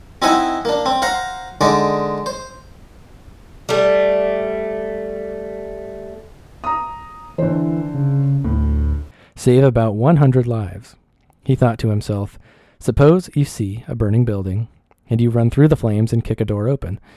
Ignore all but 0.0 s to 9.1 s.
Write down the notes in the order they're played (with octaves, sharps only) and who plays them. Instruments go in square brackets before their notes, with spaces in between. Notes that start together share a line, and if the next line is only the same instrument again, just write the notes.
[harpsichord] C4 D#4 E4 E5 F#5 G#5
A#3 D4
C4
C5 F5 F#5 A#5
D3 G#3 D#4 D5
C5
[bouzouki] G3 A3
[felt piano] A#5 D#6
[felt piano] D3 C5 [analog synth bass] E3
[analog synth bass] C#3
[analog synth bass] D2 [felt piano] A2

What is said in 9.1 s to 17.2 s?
save about 100 lives. He thought to himself, Suppose you see a burning building, and you run through the flames and kick a door open,